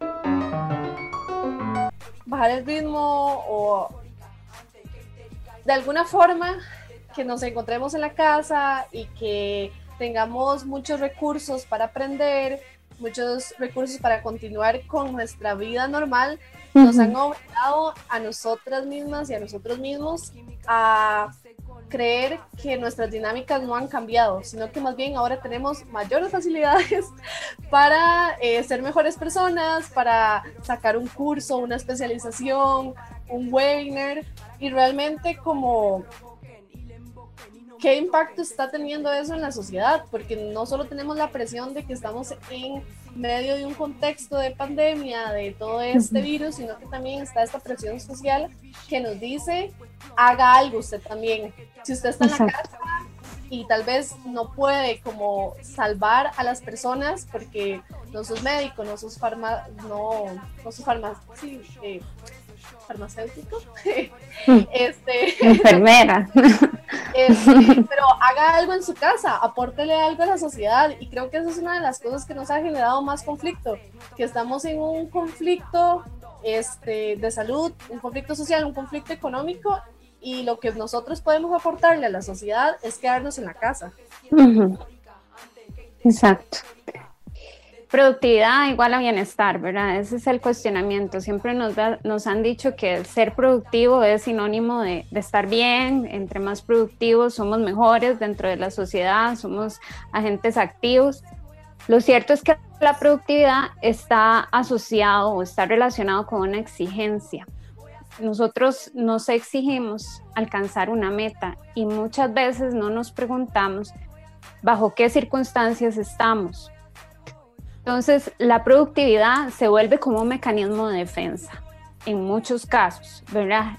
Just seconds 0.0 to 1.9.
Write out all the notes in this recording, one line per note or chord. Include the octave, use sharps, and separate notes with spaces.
E4
F#2
D#5
D#3
D3
F4
C#7
C#6
F#4
C4
A2
F#5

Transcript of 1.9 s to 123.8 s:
bajar el ritmo o de alguna forma que nos encontremos en la casa y que tengamos muchos recursos para aprender, muchos recursos para continuar con nuestra vida normal, nos han obligado a nosotras mismas y a nosotros mismos a creer que nuestras dinámicas no han cambiado, sino que más bien ahora tenemos mayores facilidades para eh, ser mejores personas, para sacar un curso, una especialización, un webinar y realmente como ¿qué impacto está teniendo eso en la sociedad? Porque no solo tenemos la presión de que estamos en medio de un contexto de pandemia, de todo este virus, sino que también está esta presión social que nos dice, haga algo usted también. Si usted está en la casa y tal vez no puede como salvar a las personas porque no sos médico, no sos farma, no, no sos eh, farmacéutico, mm. este, enfermera. Este, pero haga algo en su casa, apórtele algo a la sociedad y creo que esa es una de las cosas que nos ha generado más conflicto, que estamos en un conflicto este, de salud, un conflicto social, un conflicto económico y lo que nosotros podemos aportarle a la sociedad es quedarnos en la casa. Exacto productividad igual a bienestar, ¿verdad? Ese es el cuestionamiento. Siempre nos, han dicho que ser productivo es sinónimo de, de, estar bien, entre más productivos somos mejores dentro de la sociedad, somos agentes activos. Lo cierto es que la productividad está asociado o está relacionado con una exigencia. Nosotros nos exigimos alcanzar una meta y muchas veces no nos preguntamos bajo qué circunstancias estamos, entonces, la productividad se vuelve como un mecanismo de defensa en muchos casos, ¿verdad?